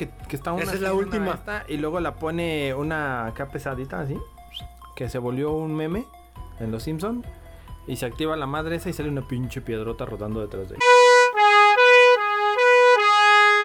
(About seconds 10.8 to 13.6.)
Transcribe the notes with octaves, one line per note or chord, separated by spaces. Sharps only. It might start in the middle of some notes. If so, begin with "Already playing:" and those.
Already playing: B4
G#4
B4
G#4
B4
G#4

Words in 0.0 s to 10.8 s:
Que, que está una. Esa es la última. esta, y luego la pone una acá pesadita, así. Que se volvió un meme en Los Simpson Y se activa la madre esa y sale una pinche piedrota rodando detrás de ella.